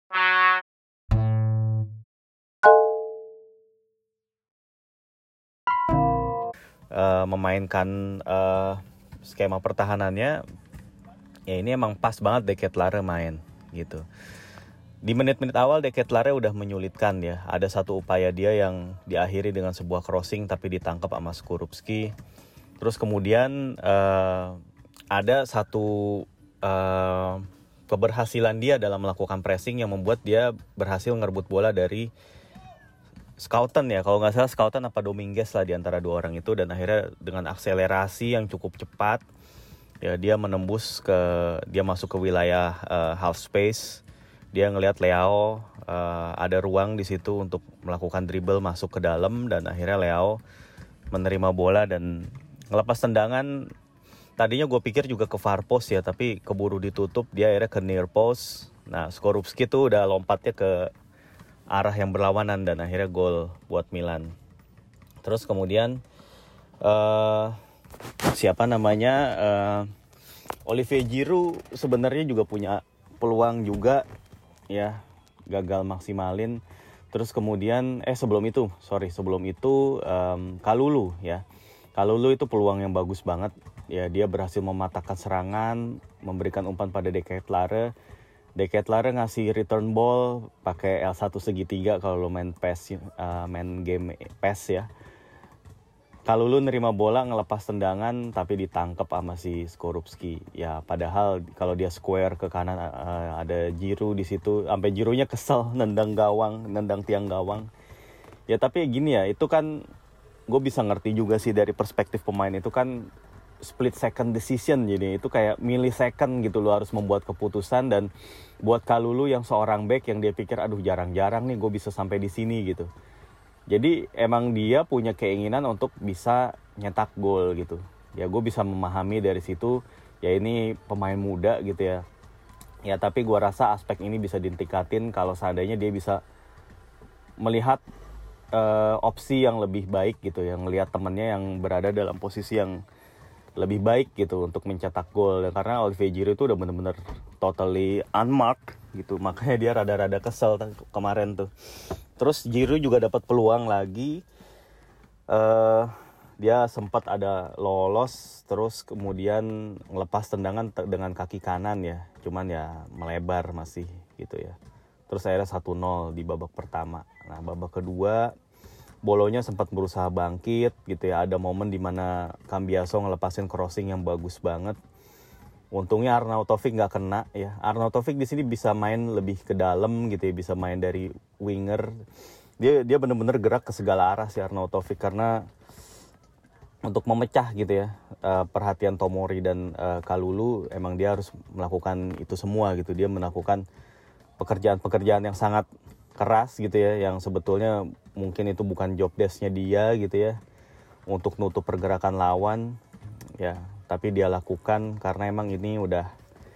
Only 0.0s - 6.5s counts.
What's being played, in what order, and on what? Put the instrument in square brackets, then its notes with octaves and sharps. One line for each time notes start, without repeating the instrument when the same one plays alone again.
[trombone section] F#3
[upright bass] A2
[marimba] A4 D#5 F5 G#5 C6 F#6
[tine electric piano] B5 [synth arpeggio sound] C6 F6
[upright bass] A#1 C4 [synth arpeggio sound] D3 E4 [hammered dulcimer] F3 A#3 C5